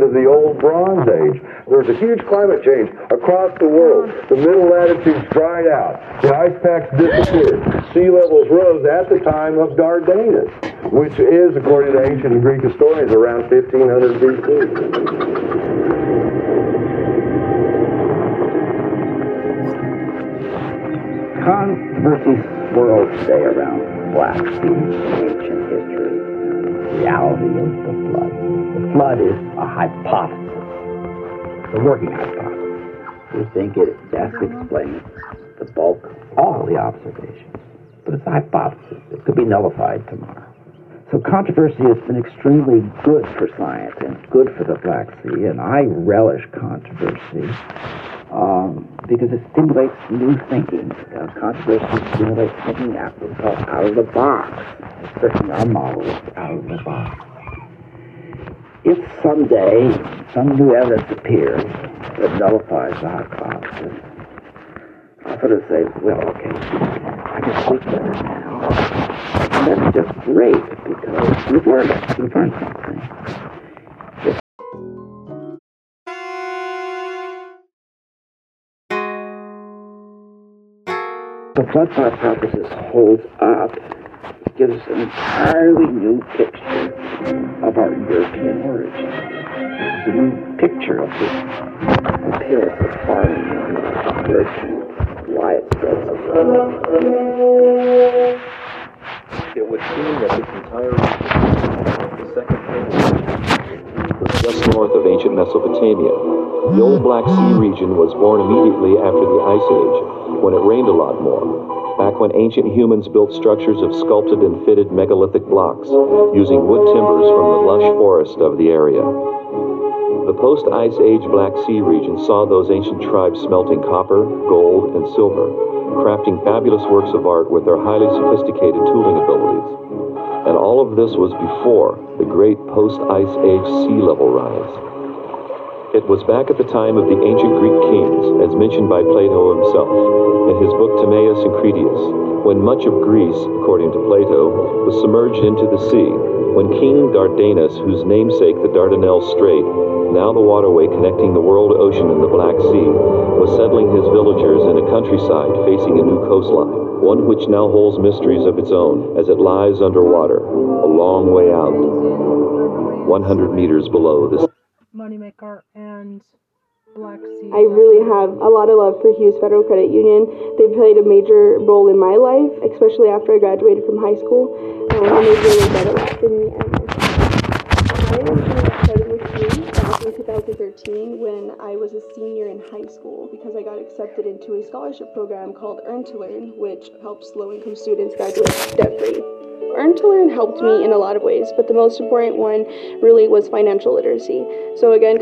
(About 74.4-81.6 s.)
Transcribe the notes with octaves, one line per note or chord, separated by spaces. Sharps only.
A#4 B4 B5 C6
E1 B3 F#4
C6
D3 D#4 F#4 D#5
E4 F4
F4 F#4
G#3 F#4 D#5
A#3 F#4 G#4 A4